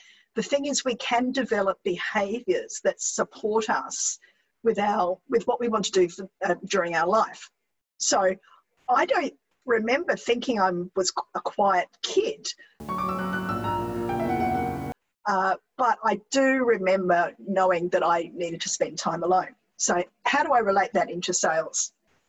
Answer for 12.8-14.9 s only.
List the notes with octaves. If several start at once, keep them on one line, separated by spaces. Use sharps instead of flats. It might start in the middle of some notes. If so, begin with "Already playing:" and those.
Already playing: D2
F#3 C#6
D6
F#3
E6
F#3 F#6
F#3 F#6
A#1 E6
A#1 A#5
A#2
A#2
F#1 G5
E5
E2 F#5
F#1 F#5
F#1 F#5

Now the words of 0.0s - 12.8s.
The thing is, we can develop behaviours that support us with our with what we want to do for, uh, during our life. So, I don't remember thinking I was a quiet kid,